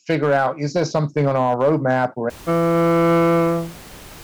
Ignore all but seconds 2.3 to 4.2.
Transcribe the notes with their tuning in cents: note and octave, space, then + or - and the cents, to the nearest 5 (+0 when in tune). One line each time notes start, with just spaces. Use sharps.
E3 +30